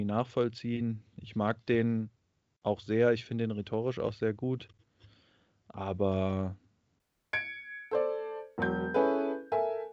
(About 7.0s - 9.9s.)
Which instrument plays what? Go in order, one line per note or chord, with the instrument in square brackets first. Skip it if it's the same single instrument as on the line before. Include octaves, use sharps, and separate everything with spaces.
[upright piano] G#6 C#7 D7
A4 C5 D5
E1 F#3 G6
C#4 E4 G#4 A4 B4
A4 A#4 E5 G#5